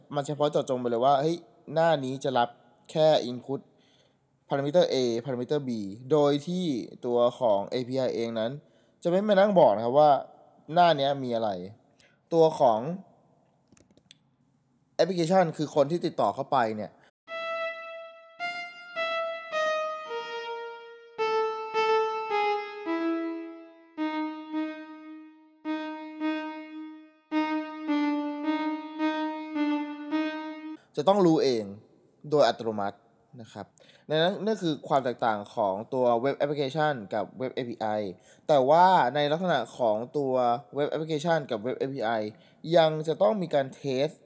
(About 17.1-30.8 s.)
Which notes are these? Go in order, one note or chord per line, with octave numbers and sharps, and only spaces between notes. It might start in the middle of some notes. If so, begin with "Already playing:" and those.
E5
F5
E5
D#5
A#4
A4
A4
G#4
E4
D#4
D#4
D#4
D#4
D#4
D4
D#4
D#4
D4
D#4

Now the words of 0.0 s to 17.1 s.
มันเฉพาะเจาะจงไปเลยว่า เฮ้ยหน้านี้จะรับ แค่ input parameter A parameter B โดยที่ ตัวของ API เองนั้น จะไม่มานั่งบอกนะครับว่าหน้านี้มีอะไรตัวของแอปพลิเคชัน คือคนที่ติดต่อเข้าไปเนี่ย